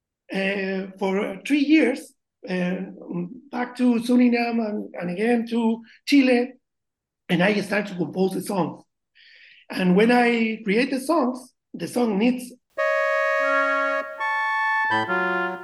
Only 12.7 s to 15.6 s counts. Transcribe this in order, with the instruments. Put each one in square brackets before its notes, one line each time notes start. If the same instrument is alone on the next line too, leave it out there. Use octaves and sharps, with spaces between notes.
[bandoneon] C#5 D#5
[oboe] C#4
[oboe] A5 [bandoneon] C#6
[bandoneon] A2 B5 G6
[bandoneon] F#3 [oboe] F4